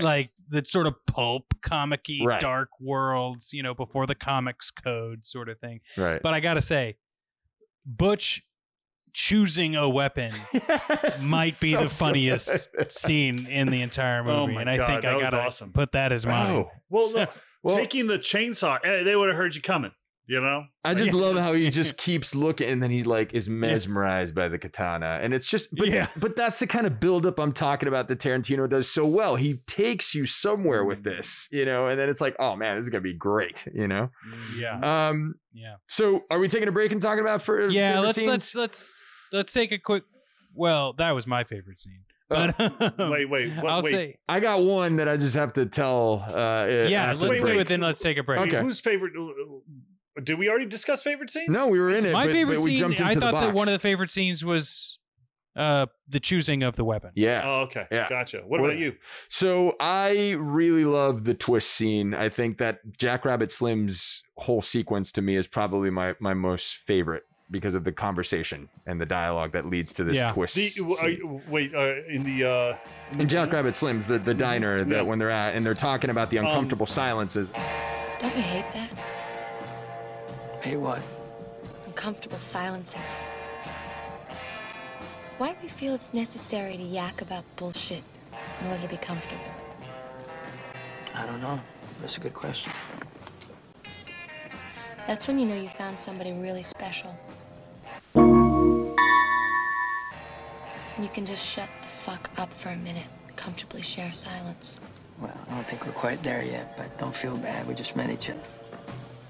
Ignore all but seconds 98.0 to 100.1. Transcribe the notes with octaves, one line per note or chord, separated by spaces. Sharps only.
C#2 A#3 D#4 F4 C#6
B5 C#6 A6 A#6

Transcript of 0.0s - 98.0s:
Like the sort of pulp, comic Right. dark worlds, you know, before the comics code sort of thing. right. But I gotta say, Butch choosing a weapon might be So the funniest scene in the entire movie. Oh my and I God, think I gotta awesome. put that as mine. Oh, well, So- no, well, taking the chainsaw, eh, they would have heard you coming. You know, I just Yeah. love how he just keeps looking and then he like is mesmerized by the katana. And it's just but Yeah. but that's the kind of buildup I'm talking about that Tarantino does so well. He takes you somewhere with this, you know, and then it's like, oh man, this is gonna be great, you know? Yeah. Um Yeah. so are we taking a break and talking about for Yeah, let's scenes? let's let's let's take a quick well, that was my favorite scene. But wait, wait, what, I'll wait. say I got one that I just have to tell uh yeah, after the let's Wait, do break. it then let's take a break. Wait, Okay. whose favorite? Did we already discuss favorite scenes? No, we were in it, My but, favorite but we scene into I the thought box. that one of the favorite scenes was uh, the choosing of the weapon. Yeah. Oh, okay. Yeah. Gotcha. What What- about you? So I really love the twist scene. I think that Jackrabbit Slim's whole sequence to me is probably my my most favorite because of the conversation and the dialogue that leads to this Yeah. twist. The, scene. are you- wait, uh, in the uh, in Jackrabbit Slim's, the, the diner that Yeah. when they're at and they're talking about the Um, uncomfortable silences. Don't you hate that? Hey, what? Uncomfortable silences. Why do we feel it's necessary to yak about bullshit in order to be comfortable? I don't know. That's a good question. That's when you know you found somebody really special.